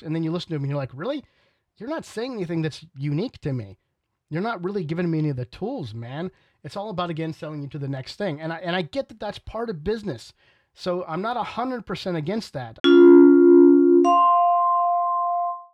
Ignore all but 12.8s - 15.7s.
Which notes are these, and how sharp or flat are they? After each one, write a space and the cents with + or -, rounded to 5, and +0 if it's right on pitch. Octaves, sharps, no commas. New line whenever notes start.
C#4 +25 F4 +0
F5 +0 C6 +0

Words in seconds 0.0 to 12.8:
And then you listen to them and you're like, really? You're not saying anything that's unique to me. You're not really giving me any of the tools, man. It's all about again selling you to the next thing. And I and I get that that's part of business. So I'm not 100% against that.